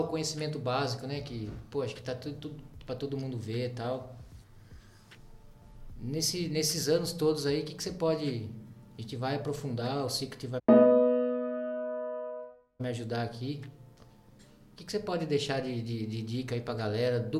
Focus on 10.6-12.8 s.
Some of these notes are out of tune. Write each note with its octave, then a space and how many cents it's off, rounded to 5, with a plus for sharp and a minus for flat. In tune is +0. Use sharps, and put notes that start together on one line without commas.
B3 +0 D#5 +0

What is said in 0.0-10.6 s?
o conhecimento básico, né? Que, pô, acho que tá tudo, tudo pra todo mundo ver e tal. Nesse, nesses anos todos aí, o que, que você pode. A gente vai aprofundar, o Secret vai